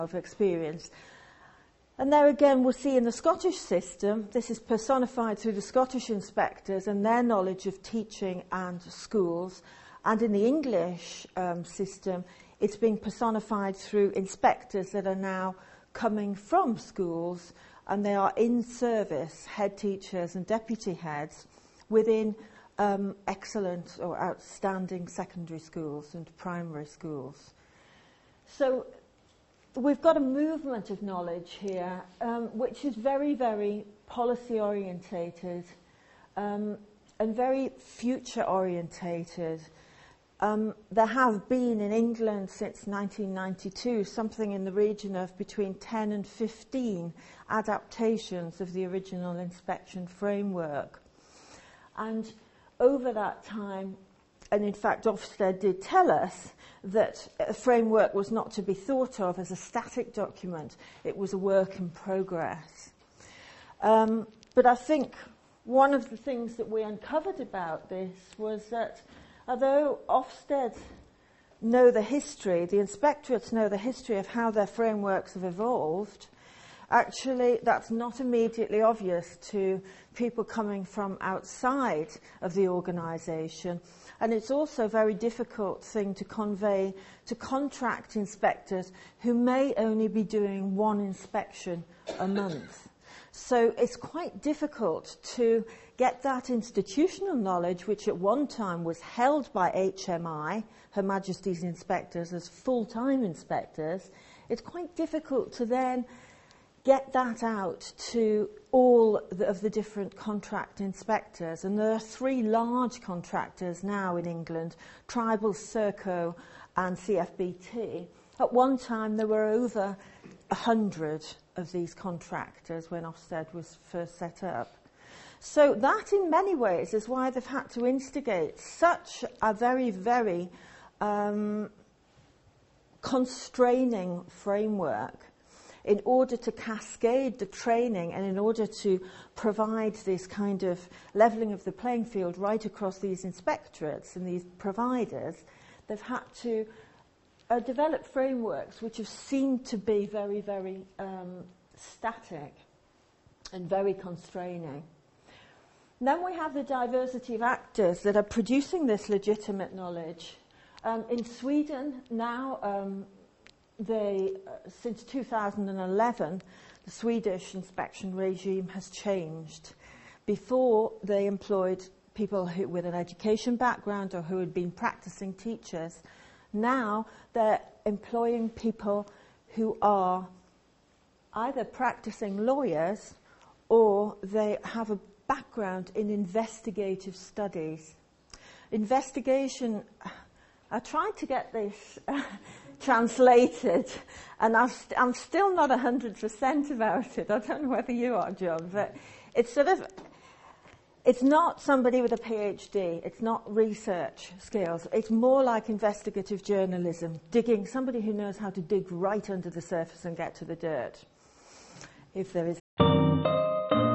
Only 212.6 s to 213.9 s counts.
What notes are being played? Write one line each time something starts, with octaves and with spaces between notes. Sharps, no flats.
F#2 D#3 F#3 C4 A#4 D5
C5 D#5
A#2 A3 D4 C5 D#5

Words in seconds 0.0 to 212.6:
of experience. And there again, we'll see in the Scottish system, this is personified through the Scottish inspectors and their knowledge of teaching and schools. And in the English um, system, it's being personified through inspectors that are now coming from schools and they are in service, head teachers and deputy heads, within um, excellent or outstanding secondary schools and primary schools. So we've got a movement of knowledge here, um, which is very, very policy orientated um, and very future orientated. Um, there have been in England since 1992 something in the region of between 10 and 15 adaptations of the original inspection framework. And over that time, and in fact, Ofsted did tell us that a framework was not to be thought of as a static document, it was a work in progress. Um, but I think one of the things that we uncovered about this was that although Ofsted know the history, the inspectorates know the history of how their frameworks have evolved, actually that's not immediately obvious to people coming from outside of the organisation. And it's also a very difficult thing to convey to contract inspectors who may only be doing one inspection a month. So it's quite difficult to get that institutional knowledge, which at one time was held by HMI, Her Majesty's inspectors, as full-time inspectors. It's quite difficult to then get that out to all of the different contract inspectors. And there are three large contractors now in England, Tribal, Serco and CFBT. At one time there were over a hundred of these contractors when Ofsted was first set up. So that in many ways is why they've had to instigate such a very, very um, constraining framework in order to cascade the training and in order to provide this kind of levelling of the playing field right across these inspectorates and these providers, they've had to uh, develop frameworks which have seemed to be very, very um, static and very constraining. Then we have the diversity of actors that are producing this legitimate knowledge. Um, in Sweden now, um, they, uh, since 2011, the Swedish inspection regime has changed. Before, they employed people who, with an education background or who had been practicing teachers. Now they're employing people who are either practicing lawyers or they have a background in investigative studies. Investigation, I tried to get this translated and i am still not 100% about it. I don't know whether you are, John, but it's sort of it's not somebody with a PhD. It's not research skills. It's more like investigative journalism, digging, somebody who knows how to dig right under the surface and get to the dirt, if there is